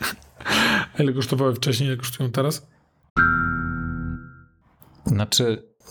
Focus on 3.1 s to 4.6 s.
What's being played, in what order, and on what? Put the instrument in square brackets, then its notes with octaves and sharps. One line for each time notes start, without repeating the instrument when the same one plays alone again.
[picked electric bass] F1 E2 [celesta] E6 F6 G6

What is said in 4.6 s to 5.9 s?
Znaczy,